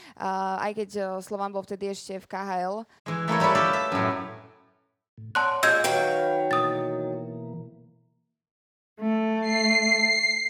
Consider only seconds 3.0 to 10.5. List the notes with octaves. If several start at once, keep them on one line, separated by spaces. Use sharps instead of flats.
E3 G#3
A3 A#3 E4 C#5
G3 E4 A4 B4 C#5
G4 A4 B4 F5 G5 A5
E5
F#2 A2
A2
C#5 D5 F#5 A5 C6 F#6
A#2 G#3 E6 G6 G#6
D#3 F#3 B4 F5 G5
B2 E3 A#3 D#6 A6
A3
C7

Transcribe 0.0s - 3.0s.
uh, aj keď uh, Slovan bol vtedy ešte v KHL.